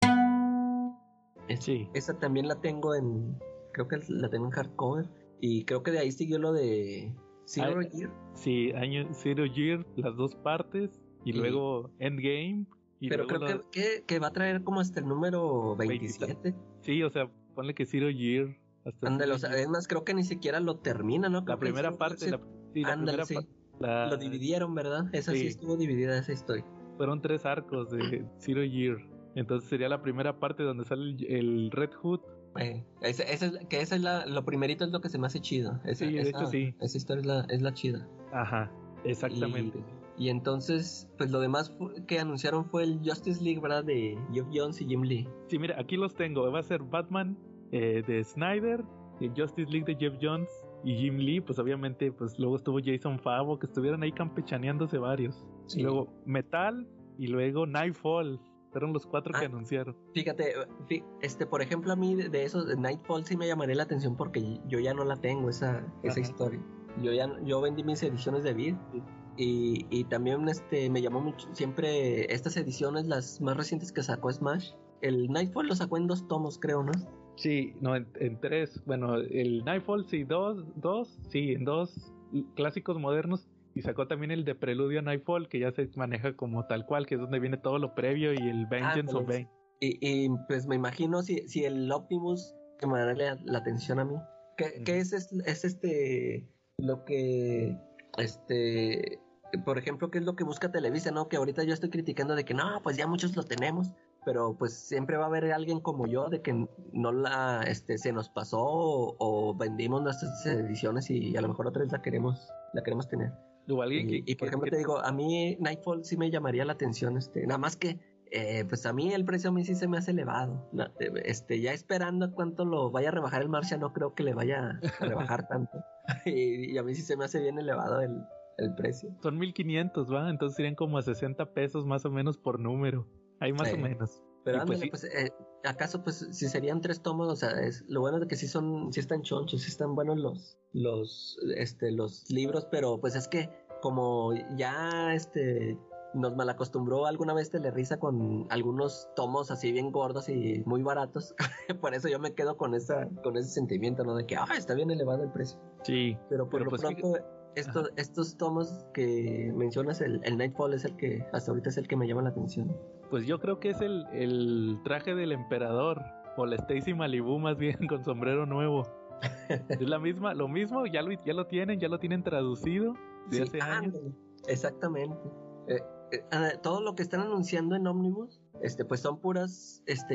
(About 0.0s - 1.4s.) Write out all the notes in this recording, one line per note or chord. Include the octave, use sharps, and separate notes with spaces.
B3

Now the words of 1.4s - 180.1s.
Sí. Esa también la tengo en, creo que la tengo en hardcover y creo que de ahí siguió lo de Zero Year. Sí, año Zero Year, las dos partes y, luego Endgame pero creo que, que, va a traer como hasta el número 27. Sí, o sea, ponle que Zero Year. Hasta Ándale, o sea, además creo que ni siquiera lo termina, ¿no? la primera parte. La, sí, la Ándale, sí. Lo dividieron, ¿verdad? Esa sí. estuvo dividida, esa historia. Fueron tres arcos de Zero Year. Entonces sería la primera parte donde sale el, Red Hood. Eh, esa, esa, que esa es la, lo primerito es lo que se me hace chido. Esa, sí, esa, sí. Esa historia es la, es la chida. Ajá, exactamente. Y entonces, pues lo demás que anunciaron fue el Justice League, ¿verdad? De Jones y Jim Lee. Sí, mira, aquí los tengo. Va a ser Batman eh, de Snyder, Justice League de Jeff Jones y Jim Lee. Pues obviamente, pues luego estuvo Jason Favo, que estuvieron ahí campechaneándose varios. Y luego Metal y luego Nightfall. Fueron los cuatro que ah, anunciaron. Fíjate, este, por ejemplo, a mí de esos, Nightfall sí me llamaría la atención porque yo ya no la tengo, esa, esa historia. Yo ya yo vendí mis ediciones de Vid y, y, también este me llamó mucho siempre estas ediciones las más recientes que sacó Smash el Nightfall lo sacó en dos tomos creo no sí no en, tres bueno el Nightfall sí dos dos sí en dos clásicos modernos y sacó también el de Preludio a Nightfall que ya se maneja como tal cual que es donde viene todo lo previo y el Vengeance of Bane y, y, pues me imagino si, si el Optimus que me dará la, atención a mí que, que es, es, es este lo que, este, por ejemplo, qué es lo que busca Televisa, ¿no? Que ahorita yo estoy criticando de que no, pues ya muchos lo tenemos, pero pues siempre va a haber alguien como yo de que no la, este, se nos pasó o, vendimos nuestras ediciones y a lo mejor otra vez la queremos, la queremos tener. y, por ejemplo te digo, a mí Nightfall sí me llamaría la atención, este, nada más que eh, pues a mí el precio a mí sí se me hace elevado. Este, ya esperando cuánto lo vaya a rebajar el Marcia, no creo que le vaya a rebajar tanto. y, a mí sí se me hace bien elevado el, precio. Son 1500, ¿va? Entonces serían como a 60 pesos más o menos por número. Ahí más o menos. Pero pues, pues eh, acaso pues si serían tres tomos, o sea, es lo bueno de que sí son, sí están chonchos, sí están buenos los, los, este, los libros, pero pues es que como ya este nos malacostumbró alguna vez Telerisa con algunos tomos así bien gordos y muy baratos. por eso yo me quedo con esa, con ese sentimiento, ¿no? De que, ah, está bien elevado el precio. Sí. Pero por lo pues pronto, estos, estos tomos que mencionas, el, Nightfall es el que, hasta ahorita es el que me llama la atención. Pues yo creo que es el, el traje del emperador, o la Stacy Malibu más bien, con sombrero nuevo. es la misma, lo mismo, ya lo, ya lo tienen, ya lo tienen traducido de hace años. Exactamente. Eh, eh, ah, todo lo que están anunciando en Omnibus, este, pues son puras este,